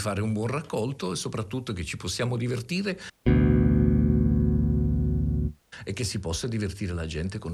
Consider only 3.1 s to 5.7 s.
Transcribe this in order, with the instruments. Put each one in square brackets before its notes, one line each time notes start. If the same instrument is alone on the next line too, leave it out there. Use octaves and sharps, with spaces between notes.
[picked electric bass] A1 D2 B2